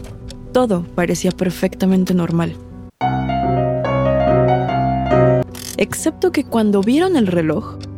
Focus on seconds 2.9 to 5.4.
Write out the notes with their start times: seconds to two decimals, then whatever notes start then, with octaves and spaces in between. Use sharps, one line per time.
3.01 C2 F#5
3.29 F5
3.43 C3 F#3
3.57 D#5
3.84 C2 C#5
4.05 D#5
4.20 F5
4.27 C3 F#3 D#5
4.48 F#5
4.68 C2 F5
5.06 F5
5.11 C3 F#3 D#5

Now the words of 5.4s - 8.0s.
excepto que cuando vieron el reloj,